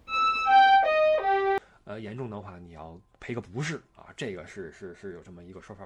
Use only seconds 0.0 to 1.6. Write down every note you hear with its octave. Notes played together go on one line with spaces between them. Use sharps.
E6
G5
D#5
G4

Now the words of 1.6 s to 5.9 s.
呃，严重的话你要赔个不是啊，这个是是是有这么一个说法。